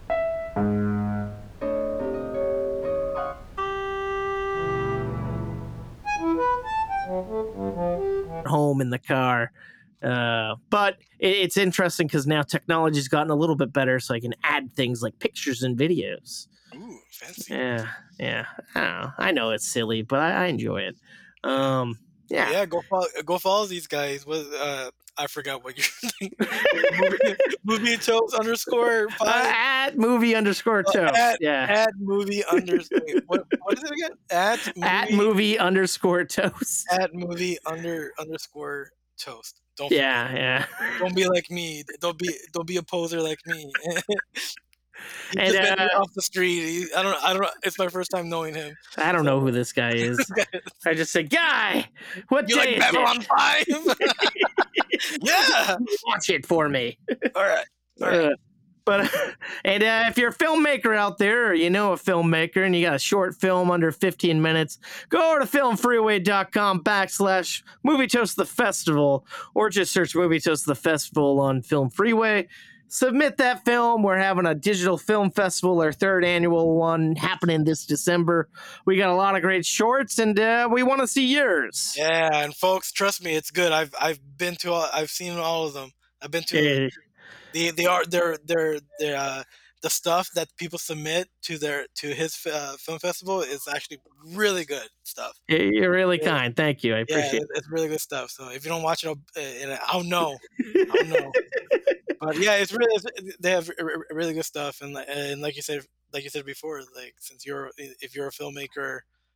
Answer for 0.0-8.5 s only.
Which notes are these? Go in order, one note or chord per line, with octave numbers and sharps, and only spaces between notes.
E5
G#2
A2 D4 C5 C#5 D#5
C3 F3 G4
D#5
C#5
D#3 C5 C#5 D#5
F5 F#5 G#5 C6 C#6 D#6
G4
C#2 A#2 E3
G#5
E4
B4
A5
G5
F#3
A3
G2
F3
G4
E3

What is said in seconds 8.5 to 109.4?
home in the car. Uh, but it, it's interesting because now technology's gotten a little bit better, so I can add things like pictures and videos. Ooh, fancy. Yeah, yeah. I, know. I know it's silly, but I, I enjoy it. Um, yeah. Yeah, go follow, go follow these guys. What uh, I forgot what your movie, movie toast underscore Uh, five at movie underscore Uh, toast. at, yeah. at movie underscore what, what is it again? At movie, At movie underscore toast. at movie under underscore toast. Don't Yeah, yeah. don't be like me. Don't be don't be a poser like me. And, just met me uh, off the street. I don't. I don't. It's my first time knowing him. I don't know who this guy is. I just said, "Guy, what You day like Babylon? Five? yeah. Watch it for me." All right. Uh, but and uh, if you're a filmmaker out there, or you know a filmmaker, and you got a short film under 15 minutes, go over to filmfreeway.com backslash Movie Toast the Festival, or just search Movie Toast the Festival on Film Freeway. Submit that film. We're having a digital film festival, our third annual one, happening this December. We got a lot of great shorts, and uh, we want to see yours. Yeah, and folks, trust me, it's good. I've I've been to all. I've seen all of them. I've been to. Yeah. They they are they're they're they're uh, the stuff that people submit to their to his uh, film festival is actually really good stuff. You're really Yeah. kind. Thank you. I Yeah, appreciate it- it's really good stuff. So if you don't watch it, I'll, uh, I'll know. I'll know. But yeah, it's really it's, they have really good stuff, and and like you said, like you said before, like since you're if you're a filmmaker,